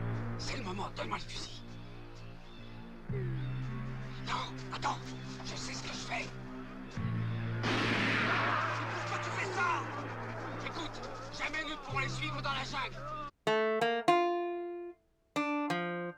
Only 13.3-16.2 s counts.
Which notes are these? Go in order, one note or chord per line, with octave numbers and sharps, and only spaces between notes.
A3
A#3
F4
D4
F3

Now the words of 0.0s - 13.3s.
C'est le moment, donne-moi le fusil. Non, attends, je sais ce que je fais. Pourquoi tu fais ça? Écoute, jamais nous ne pourrons les suivre dans la jungle.